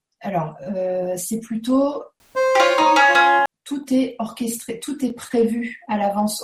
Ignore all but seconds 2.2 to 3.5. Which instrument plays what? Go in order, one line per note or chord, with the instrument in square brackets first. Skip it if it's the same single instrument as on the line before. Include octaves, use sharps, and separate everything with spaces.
[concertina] C5
[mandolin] G4
[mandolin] F4 [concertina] C#5
[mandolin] D#4
[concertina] C#5
[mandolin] C#4
[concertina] F4
[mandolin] C#4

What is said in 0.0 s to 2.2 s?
Alors c'est plutôt